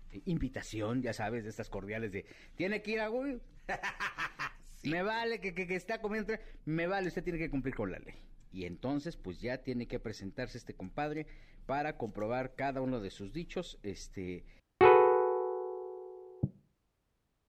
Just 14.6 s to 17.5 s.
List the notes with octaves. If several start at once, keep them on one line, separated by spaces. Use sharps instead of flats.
F#4 G#4 A4 B4